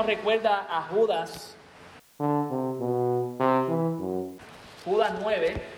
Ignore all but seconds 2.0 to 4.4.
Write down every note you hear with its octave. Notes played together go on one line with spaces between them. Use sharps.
D3
C3
B2
C3
E3
F#2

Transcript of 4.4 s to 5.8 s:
Judas 9,